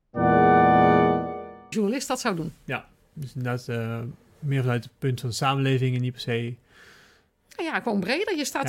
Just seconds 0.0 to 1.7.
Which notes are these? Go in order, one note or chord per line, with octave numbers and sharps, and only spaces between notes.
E2 A#2 G#3 A#4 D5 F#5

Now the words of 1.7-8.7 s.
journalist dat zou doen. Ja, dus inderdaad eh, meer vanuit het punt van de samenleving en niet per se... Nou ja, gewoon breder. Je staat,